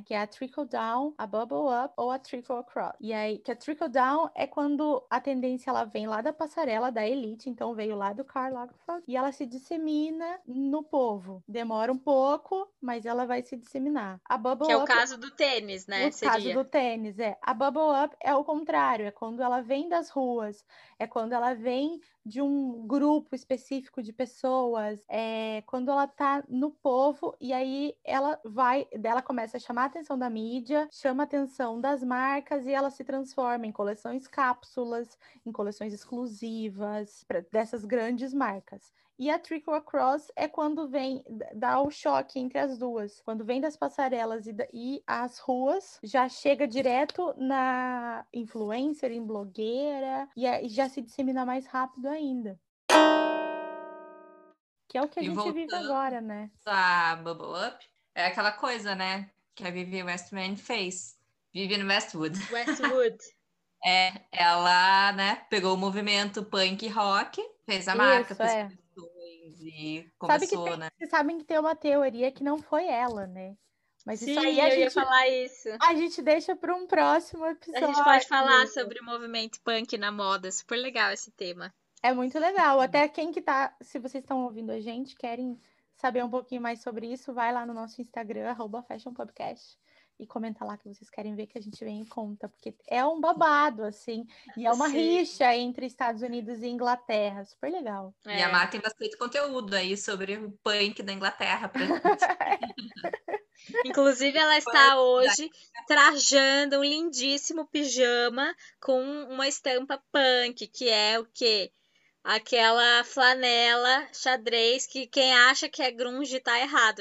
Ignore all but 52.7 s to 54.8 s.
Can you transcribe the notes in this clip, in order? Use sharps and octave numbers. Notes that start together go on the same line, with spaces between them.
F#3 G3 A3 D#4